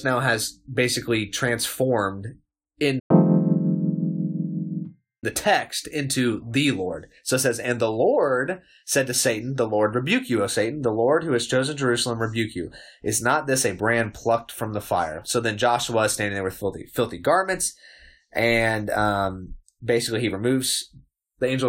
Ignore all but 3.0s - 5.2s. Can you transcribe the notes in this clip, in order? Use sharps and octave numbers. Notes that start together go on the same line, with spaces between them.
D#3 F3 G3 A3 C4 D#4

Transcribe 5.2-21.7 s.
the text into the Lord. So it says, And the Lord said to Satan, The Lord rebuke you, O Satan. The Lord who has chosen Jerusalem rebuke you. Is not this a brand plucked from the fire? So then Joshua is standing there with filthy, filthy garments, and um, basically he removes, the angel